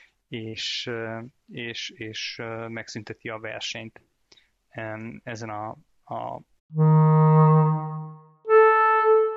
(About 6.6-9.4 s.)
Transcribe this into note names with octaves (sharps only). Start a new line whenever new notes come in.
D#3
A4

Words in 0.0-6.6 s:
és, és, és megszünteti a versenyt ezen a, a